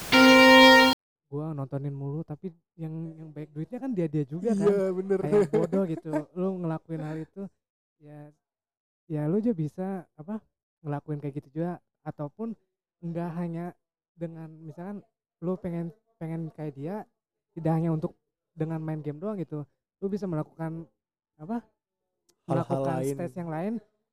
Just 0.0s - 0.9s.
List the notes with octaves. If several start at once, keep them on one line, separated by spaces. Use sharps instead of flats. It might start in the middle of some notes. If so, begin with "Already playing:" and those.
C4 A#4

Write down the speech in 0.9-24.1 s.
gue nontonin mulu tapi yang yang baik duitnya kan dia dia juga kan Iya bener. kayak bodoh gitu lu ngelakuin hal itu ya ya lu juga bisa apa ngelakuin kayak gitu juga ataupun enggak hanya dengan misalkan lu pengen pengen kayak dia tidak hanya untuk dengan main game doang gitu lu bisa melakukan apa Hal-hal melakukan lain. stage yang lain